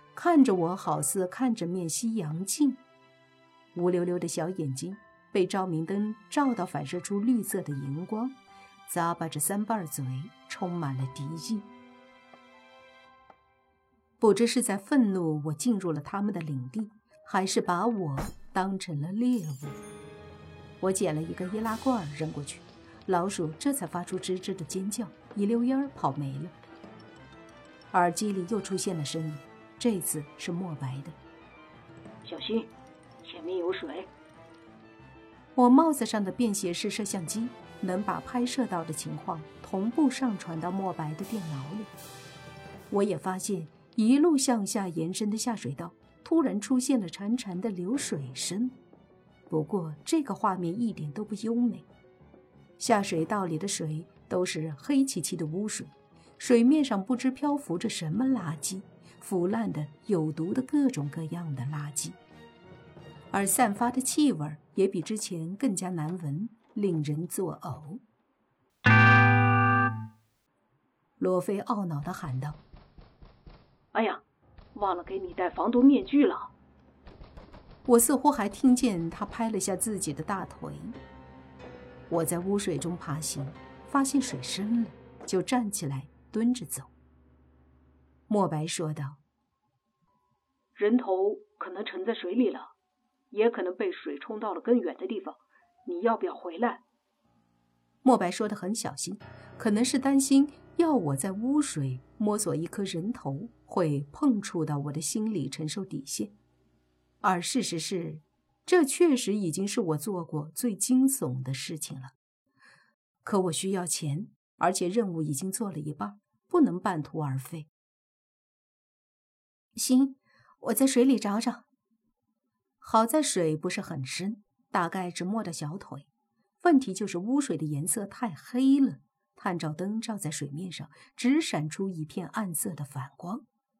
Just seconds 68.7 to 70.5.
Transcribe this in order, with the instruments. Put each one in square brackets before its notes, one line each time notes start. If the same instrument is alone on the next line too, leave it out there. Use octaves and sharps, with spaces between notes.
[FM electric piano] A2 [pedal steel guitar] B3 G4